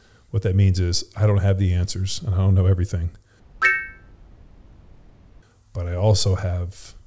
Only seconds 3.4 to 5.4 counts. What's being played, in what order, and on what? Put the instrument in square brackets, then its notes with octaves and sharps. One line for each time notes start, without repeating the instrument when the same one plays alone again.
[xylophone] E6 G6 A6 A#6 C#7 E7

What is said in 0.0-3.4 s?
What that means is I don't have the answers and I don't know everything,